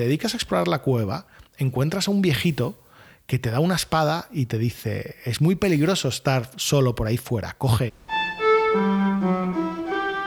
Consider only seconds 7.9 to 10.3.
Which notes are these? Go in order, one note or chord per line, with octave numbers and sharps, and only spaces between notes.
A5
A4
G3
F#3
E4
G4